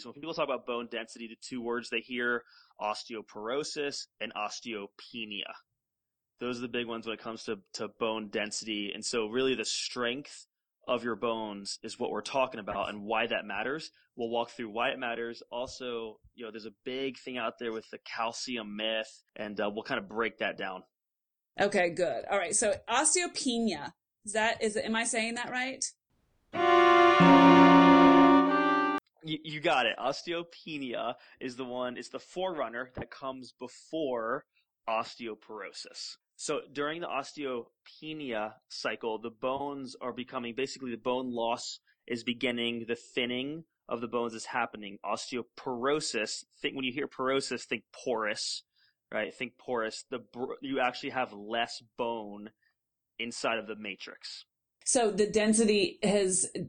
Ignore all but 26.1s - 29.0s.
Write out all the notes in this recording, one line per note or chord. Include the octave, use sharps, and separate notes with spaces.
F4 F#4 D5
F3 C#4 C#5 A#5
D4 G4